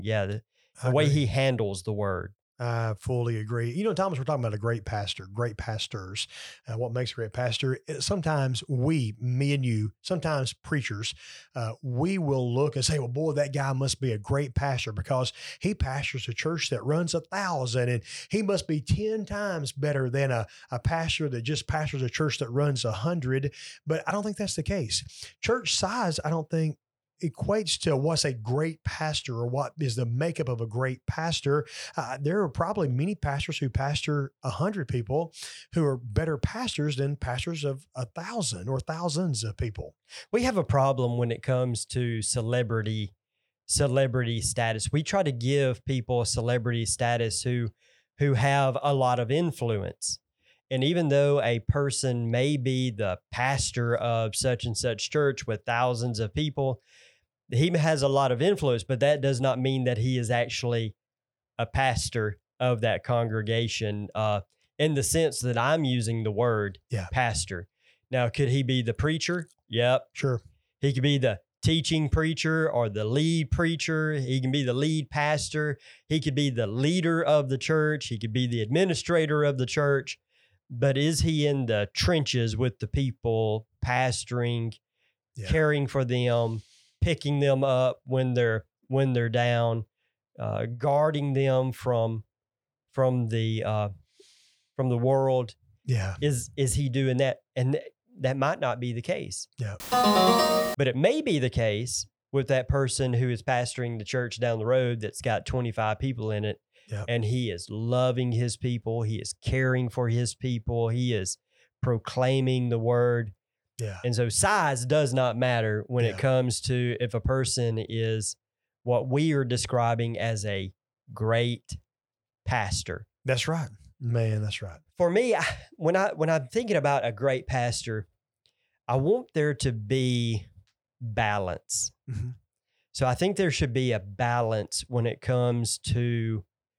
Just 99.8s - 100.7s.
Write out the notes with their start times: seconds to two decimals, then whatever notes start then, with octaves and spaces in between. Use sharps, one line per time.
99.92 B3
100.04 G#3
100.15 F#3
100.27 A#3
100.39 D#4